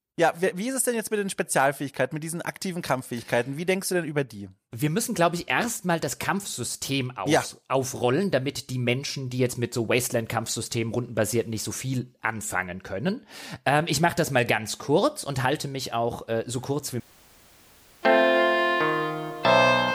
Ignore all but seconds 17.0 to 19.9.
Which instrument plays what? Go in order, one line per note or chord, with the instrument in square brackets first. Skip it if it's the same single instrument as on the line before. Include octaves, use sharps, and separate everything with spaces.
[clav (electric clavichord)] A3 C4 [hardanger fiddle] F4
[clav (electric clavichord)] D#3
[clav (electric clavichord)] B1 E5 A5 [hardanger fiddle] C5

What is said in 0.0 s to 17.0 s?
Ja, wie, ist es denn jetzt mit den Spezialfähigkeiten, mit diesen aktiven Kampffähigkeiten? Wie denkst du denn über die? Wir müssen, glaube ich, erstmal das Kampfsystem auf, Ja. aufrollen, damit die Menschen, die jetzt mit so Wasteland-Kampfsystemen rundenbasiert nicht so viel anfangen können. Ähm, ich mache das mal ganz kurz und halte mich auch äh, so kurz wie